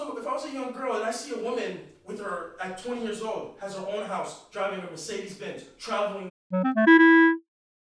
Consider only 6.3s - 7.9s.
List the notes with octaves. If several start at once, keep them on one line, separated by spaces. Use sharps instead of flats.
F#3
C4
A3
E4
E4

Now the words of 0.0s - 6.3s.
a, if I was a young girl and I see a woman with her at 20 years old, has her own house, driving a Mercedes Benz, traveling